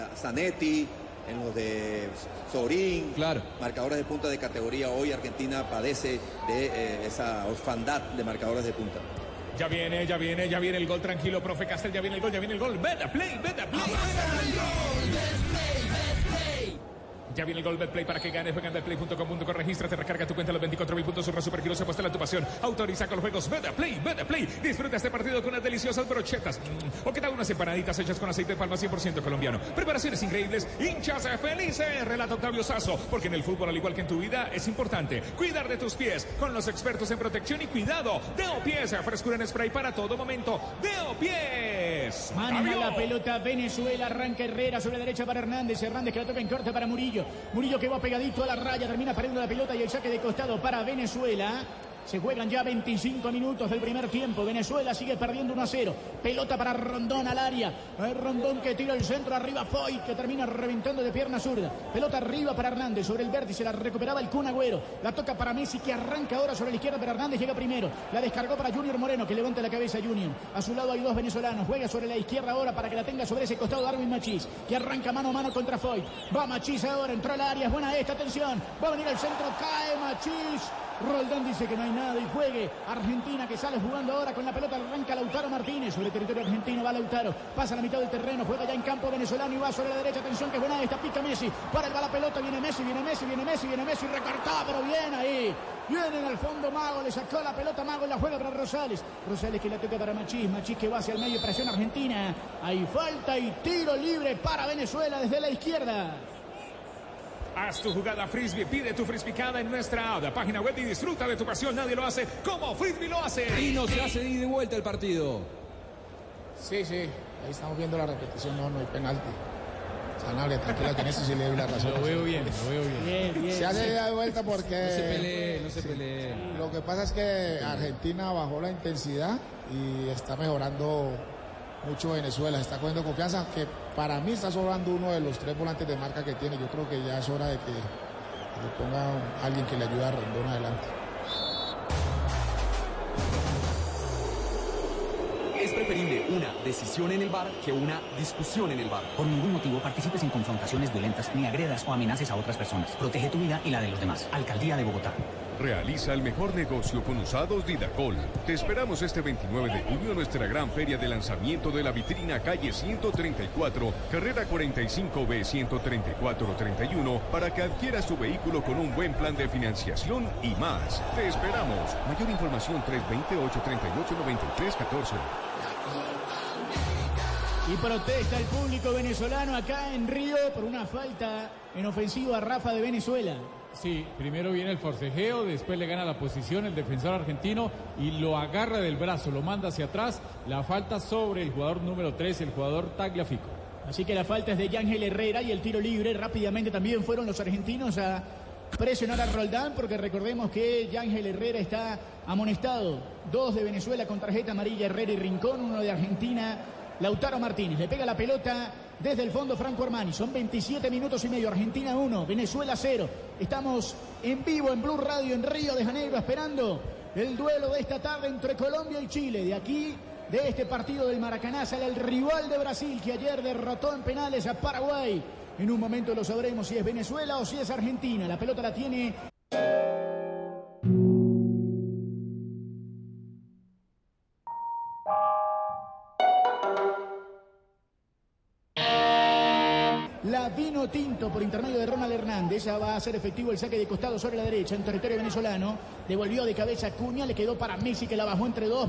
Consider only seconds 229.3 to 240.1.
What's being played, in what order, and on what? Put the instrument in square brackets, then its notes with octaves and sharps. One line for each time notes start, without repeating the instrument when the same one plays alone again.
[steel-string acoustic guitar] F3 G#3 C#4 G4 A4
[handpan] A#2 F#3
[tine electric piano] A#5
D#5 G5 G#5 C6 D6
[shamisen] F#5
B4
G3
G3
[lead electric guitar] D#3 A#3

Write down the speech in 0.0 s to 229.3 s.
Zanetti, en los de Sorín, claro. marcadores de punta de categoría. Hoy Argentina padece de eh, esa orfandad de marcadores de punta. Ya viene, ya viene, ya viene el gol, tranquilo, profe Castel, ya viene el gol, ya viene el gol. Vete, play, vete, play. Ya viene el gol Betplay para que ganes. Juega en betplay.com.co. Regístrate, recarga tu cuenta los 24 mil puntos. Surra Supergiros se postela tu pasión. Autoriza con los juegos. Betplay, Betplay. Disfruta este partido con unas deliciosas brochetas. Mm. O qué tal unas empanaditas hechas con aceite de palma 100% colombiano. Preparaciones increíbles. Hinchas felices. Relata Octavio Sazo. Porque en el fútbol, al igual que en tu vida, es importante cuidar de tus pies con los expertos en protección y cuidado. Deo Pies. Frescura en spray para todo momento. Deo Pies. Maneja la pelota Venezuela, arranca Herrera sobre la derecha para Hernández. Hernández que la toca en corte para Murillo. Murillo que va pegadito a la raya, termina perdiendo la pelota y el saque de costado para Venezuela. Se juegan ya 25 minutos del primer tiempo. Venezuela sigue perdiendo 1 a 0. Pelota para Rondón al área. Rondón que tira el centro arriba. Foy que termina reventando de pierna zurda. Pelota arriba para Hernández sobre el vértice. La recuperaba el Kun Agüero. La toca para Messi que arranca ahora sobre la izquierda. Pero Hernández llega primero. La descargó para Junior Moreno que levanta la cabeza Junior. A su lado hay dos venezolanos. Juega sobre la izquierda ahora para que la tenga sobre ese costado Darwin Machís. Que arranca mano a mano contra Foy. Va Machís ahora. Entró al área. Es buena esta. Atención. Va a venir el centro. Cae Machís. Roldán dice que no hay nada y juegue. Argentina que sale jugando ahora con la pelota. Arranca Lautaro Martínez. Sobre territorio argentino va Lautaro. Pasa a la mitad del terreno. Juega ya en campo venezolano y va sobre la derecha. Atención que es buena esta. Pica Messi. Para el va la pelota. Viene Messi, viene Messi, viene Messi, viene Messi. Recortado, pero bien ahí. Viene en el fondo Mago. Le sacó la pelota Mago y la juega para Rosales. Rosales que la toca para Machís. Machís que va hacia el medio. Presión Argentina. Hay falta y tiro libre para Venezuela desde la izquierda. Haz tu jugada frisbee, pide tu frisbeecada en nuestra página web y disfruta de tu pasión. Nadie lo hace como frisbee lo hace. Y no se hace de ida y vuelta el partido. Sí, sí, ahí estamos viendo la repetición, no, no hay penalti. Sanabria, tranquila que en eso sí le doy la razón. Lo veo bien, lo veo bien. Bien, bien. Se hace de vuelta porque... No se pelee, no se pelee. Lo que pasa es que Argentina bajó la intensidad y está mejorando mucho Venezuela, está cogiendo confianza, que para mí está sobrando uno de los tres volantes de marca que tiene. Yo creo que ya es hora de que, que ponga alguien que le ayude a Rondón adelante. Es preferible una decisión en el bar que una discusión en el bar. Por ningún motivo participes en confrontaciones violentas ni agredas o amenaces a otras personas. Protege tu vida y la de los demás. Alcaldía de Bogotá. Realiza el mejor negocio con usados Didacol. Te esperamos este 29 de junio en nuestra gran feria de lanzamiento de la vitrina calle 134, carrera 45B 13431, para que adquieras tu vehículo con un buen plan de financiación y más. Te esperamos. Mayor información 320-838-9314. Y protesta el público venezolano acá en Río por una falta en ofensiva Rafa de Venezuela. Sí, primero viene el forcejeo, después le gana la posición el defensor argentino y lo agarra del brazo, lo manda hacia atrás. La falta sobre el jugador número 3, el jugador Tagliafico. Así que la falta es de Yángel Herrera y el tiro libre. Rápidamente también fueron los argentinos a presionar a Roldán porque recordemos que Yángel Herrera está amonestado. Dos de Venezuela con tarjeta amarilla, Herrera y Rincón, uno de Argentina. Lautaro Martínez le pega la pelota desde el fondo Franco Armani. Son 27 minutos y medio. Argentina 1, Venezuela 0. Estamos en vivo en Blue Radio en Río de Janeiro esperando el duelo de esta tarde entre Colombia y Chile. De aquí, de este partido del Maracaná, sale el rival de Brasil que ayer derrotó en penales a Paraguay. En un momento lo sabremos si es Venezuela o si es Argentina. La pelota la tiene